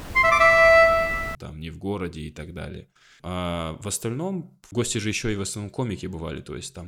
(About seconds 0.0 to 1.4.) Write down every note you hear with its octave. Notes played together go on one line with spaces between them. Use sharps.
C6
E5
D6
E5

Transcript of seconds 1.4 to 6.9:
там не в городе и так далее. А в остальном, в гости же еще и в основном комики бывали, то есть там